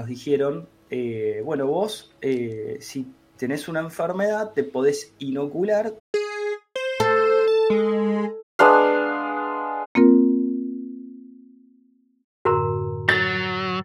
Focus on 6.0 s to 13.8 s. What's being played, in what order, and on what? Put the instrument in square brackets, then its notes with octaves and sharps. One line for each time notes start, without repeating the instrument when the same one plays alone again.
[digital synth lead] G#4
C5
[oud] A4
[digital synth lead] A5
G#3
[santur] G#3 B3 D4 F5
[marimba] A#3 C4 F4 A#4
[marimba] F#2 A2 D3 [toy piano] F#4 A#4 A#5
[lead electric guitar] F#3 [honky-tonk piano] A6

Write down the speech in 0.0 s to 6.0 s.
dijeron, eh, bueno, vos si tenés una enfermedad te podés inocular